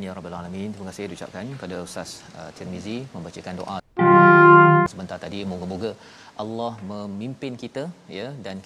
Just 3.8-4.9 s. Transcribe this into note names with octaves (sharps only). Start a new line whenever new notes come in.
D#3 F#3 F4 G4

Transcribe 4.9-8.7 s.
sebentar tadi. Moga-moga Allah memimpin kita ya dan